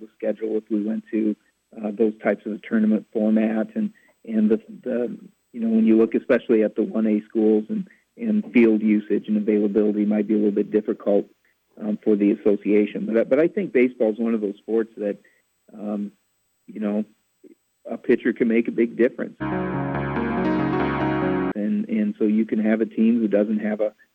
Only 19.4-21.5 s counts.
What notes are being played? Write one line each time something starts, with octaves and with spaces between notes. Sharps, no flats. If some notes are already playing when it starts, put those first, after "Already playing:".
Already playing: C#2 D#4
F#3
C#3
C#2
C#2 A#3
A#3
F#3
D#4
C#3
F#4
C#2
C#2 D#4
F#3 C#4